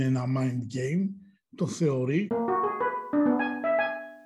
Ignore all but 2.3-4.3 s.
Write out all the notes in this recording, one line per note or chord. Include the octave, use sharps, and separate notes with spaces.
A#3
F#4
G#4
B4
D4
B3
G#5
E5
G#5